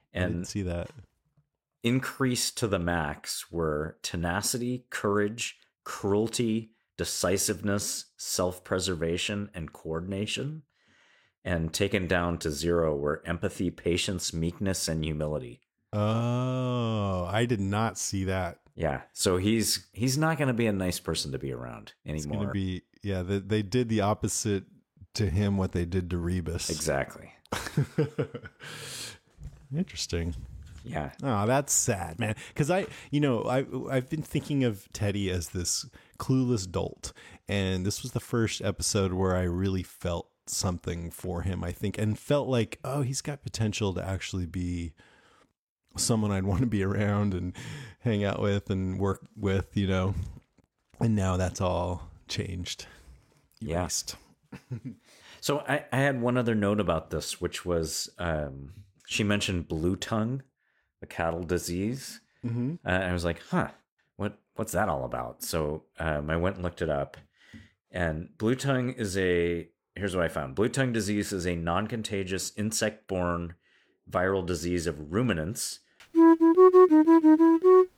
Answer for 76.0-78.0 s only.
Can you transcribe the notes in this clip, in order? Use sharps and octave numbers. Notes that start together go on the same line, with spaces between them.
E4
E4
F#4
F#4
D#4
E4
D#4
E4
F#4